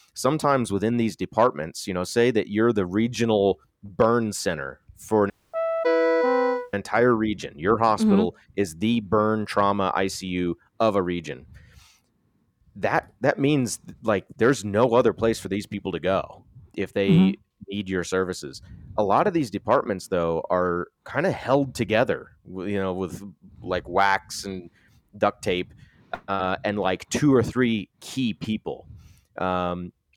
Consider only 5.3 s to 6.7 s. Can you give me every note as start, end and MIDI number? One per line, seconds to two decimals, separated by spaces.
5.54 5.82 76
5.85 6.23 64
5.85 6.62 71
6.23 6.55 60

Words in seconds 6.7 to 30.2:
entire region. Your hospital is the burn trauma ICU of a region that that means like there's no other place for these people to go if they Mhm. Need your services. A lot of these departments though are kind of held together, you know, with like wax and duct tape uh, and like two or three key people. Um,